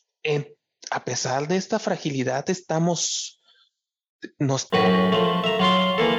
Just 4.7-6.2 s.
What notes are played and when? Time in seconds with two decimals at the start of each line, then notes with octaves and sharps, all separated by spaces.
4.73 F#2 A2 F#4 B4
4.85 F#2
5.12 F3 A3
5.44 E5 A#5
5.59 F#3 F4 C6
5.98 E3 A#3 A4